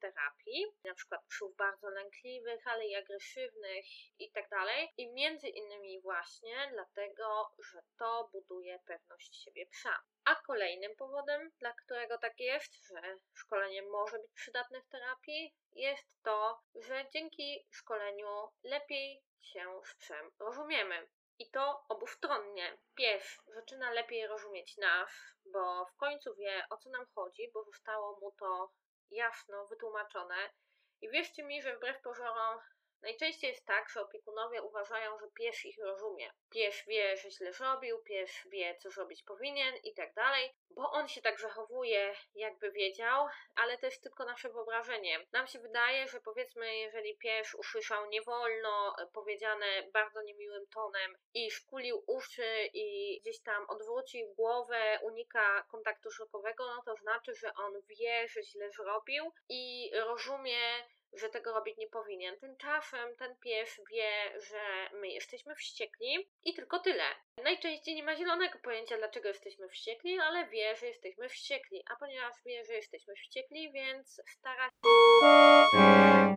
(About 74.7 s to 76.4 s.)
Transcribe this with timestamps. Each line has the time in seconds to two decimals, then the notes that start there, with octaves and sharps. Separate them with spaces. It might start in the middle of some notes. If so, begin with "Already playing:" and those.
74.85 A#4 C#6
75.22 D4 D#5 F5
75.74 G#2 G3 C#4 C5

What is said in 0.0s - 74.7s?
terapii, na przykład psów bardzo lękliwych, ale i agresywnych i tak dalej. I między innymi właśnie dlatego, że to buduje pewność siebie psa. A kolejnym powodem, dla którego tak jest, że szkolenie może być przydatne w terapii, jest to, że dzięki szkoleniu lepiej się z psem rozumiemy. I to obustronnie. Pies zaczyna lepiej rozumieć nas, bo w końcu wie o co nam chodzi, bo zostało mu to jasno wytłumaczone. I wierzcie mi, że wbrew pozorom Najczęściej jest tak, że opiekunowie uważają, że pies ich rozumie. Pies wie, że źle zrobił, pies wie, co zrobić powinien i tak dalej, bo on się tak zachowuje, jakby wiedział, ale to jest tylko nasze wyobrażenie. Nam się wydaje, że powiedzmy, jeżeli pies usłyszał nie wolno, powiedziane bardzo niemiłym tonem i szkulił uszy i gdzieś tam odwrócił głowę, unika kontaktu wzrokowego, no to znaczy, że on wie, że źle zrobił i rozumie, że tego robić nie powinien. Tymczasem ten pies wie, że my jesteśmy wściekli i tylko tyle. Najczęściej nie ma zielonego pojęcia, dlaczego jesteśmy wściekli, ale wie, że jesteśmy wściekli. A ponieważ wie, że jesteśmy wściekli, więc stara